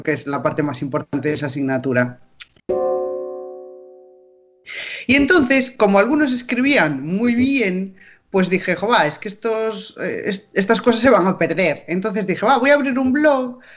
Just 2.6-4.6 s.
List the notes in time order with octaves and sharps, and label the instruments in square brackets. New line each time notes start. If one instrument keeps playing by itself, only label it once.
[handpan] F#4 C5 D5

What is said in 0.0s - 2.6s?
que es la parte más importante de esa asignatura.